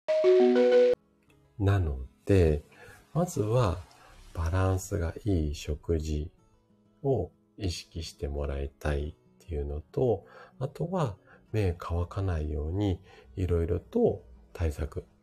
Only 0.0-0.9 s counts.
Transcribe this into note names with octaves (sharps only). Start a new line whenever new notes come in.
D#5
F#4
B3
B4
B4